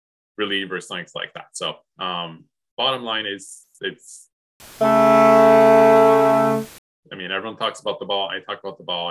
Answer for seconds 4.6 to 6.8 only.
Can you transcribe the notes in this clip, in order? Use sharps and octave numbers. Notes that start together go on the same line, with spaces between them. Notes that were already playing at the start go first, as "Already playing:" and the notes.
C#3 A3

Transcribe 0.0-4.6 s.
relievers, things like that? So, um, bottom line is it's,